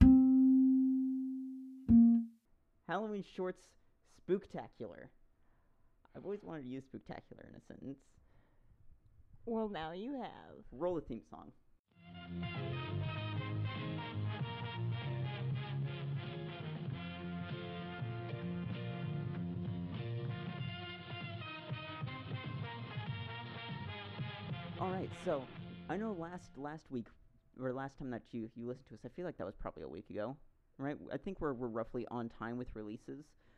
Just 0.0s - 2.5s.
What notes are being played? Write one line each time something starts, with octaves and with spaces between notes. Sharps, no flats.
C4
A#3